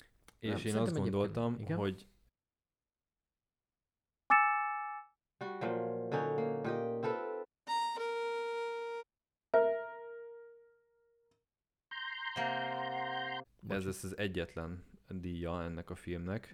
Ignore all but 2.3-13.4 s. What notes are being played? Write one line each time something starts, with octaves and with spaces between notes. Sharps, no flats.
G#5 D6 E6 A6 C#7 E7
G3 F#4
A#2 F3 F#3
D3 F#3 C#4 D#4
A#3
A#2 G4 D#5
C4 F4 A4 B4
A#5
A#4
A#4 E5
A#5 C6 G6
C3 A#3 F#5